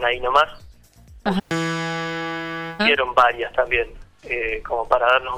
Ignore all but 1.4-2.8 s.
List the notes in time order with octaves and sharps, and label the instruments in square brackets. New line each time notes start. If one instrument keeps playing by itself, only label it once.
[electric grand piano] E3